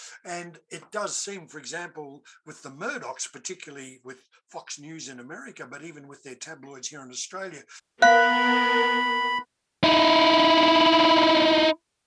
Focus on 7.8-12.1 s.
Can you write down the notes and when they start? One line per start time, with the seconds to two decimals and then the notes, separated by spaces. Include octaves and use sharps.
8.02 B3 A#4 F5 B5 F#6
9.84 D#4 E4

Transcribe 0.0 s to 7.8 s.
And it does seem, for example, with the Murdochs, particularly with Fox News in America, but even with their tabloids here in Australia,